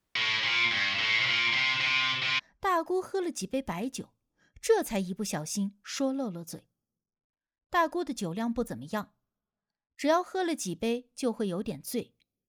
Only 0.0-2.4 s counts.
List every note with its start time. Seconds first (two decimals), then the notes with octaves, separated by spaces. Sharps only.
0.16 A2
0.44 A#2
0.72 G2
0.99 A2
1.20 C3
1.26 A#2
1.53 C3
1.81 C3
2.22 C3